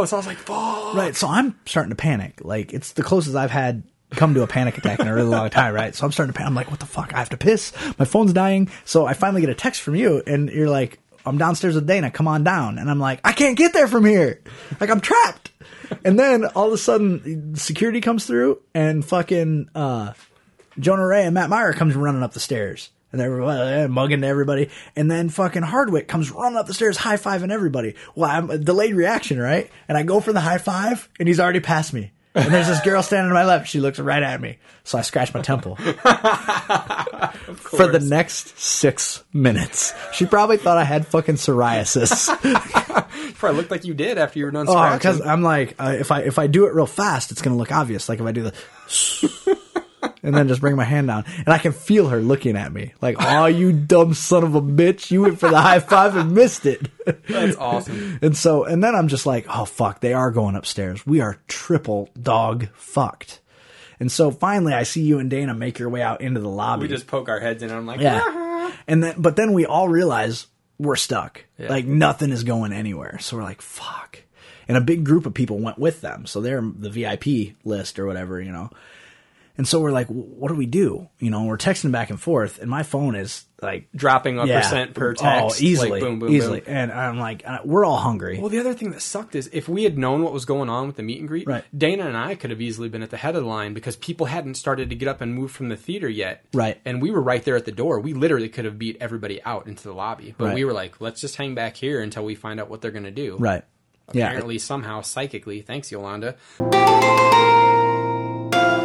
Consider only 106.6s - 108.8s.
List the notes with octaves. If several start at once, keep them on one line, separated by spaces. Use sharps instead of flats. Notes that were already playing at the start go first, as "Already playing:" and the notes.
Already playing: A#2 F3 C4 E4
G4
A4
C5
C5
A#4
F3 C4 E4 F5